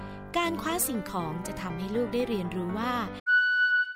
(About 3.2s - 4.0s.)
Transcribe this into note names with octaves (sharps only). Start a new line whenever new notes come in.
F#6